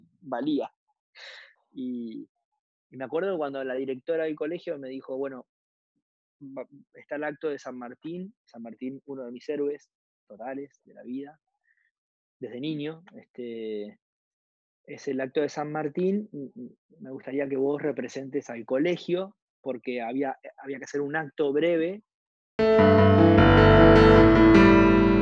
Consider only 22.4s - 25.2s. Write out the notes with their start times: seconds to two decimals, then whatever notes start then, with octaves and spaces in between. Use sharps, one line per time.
22.59 A3
22.78 G2
22.98 G2
23.18 E3
23.38 G1
23.57 A3
23.77 E3
23.96 A3
24.16 A2
24.35 A2
24.54 G3